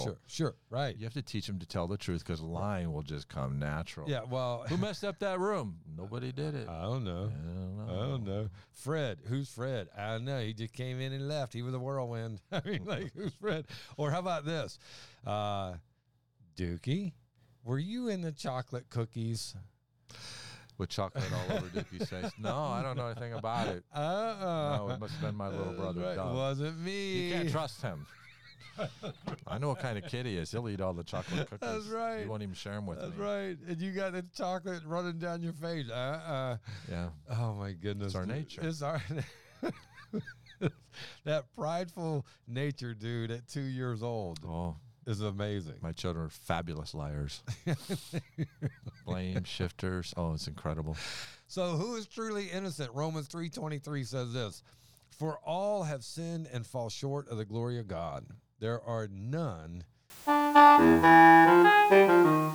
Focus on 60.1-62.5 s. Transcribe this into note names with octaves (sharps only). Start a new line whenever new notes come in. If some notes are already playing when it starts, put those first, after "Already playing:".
D4
D4
E2
E3
F3
G#4
G3
F3
D#3